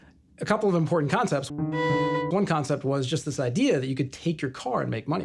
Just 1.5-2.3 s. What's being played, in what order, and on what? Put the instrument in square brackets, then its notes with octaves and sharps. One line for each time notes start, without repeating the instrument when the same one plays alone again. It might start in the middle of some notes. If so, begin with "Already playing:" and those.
Already playing: [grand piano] D3
D#3
[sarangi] B4
[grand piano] D3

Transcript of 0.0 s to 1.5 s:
A couple of important concepts.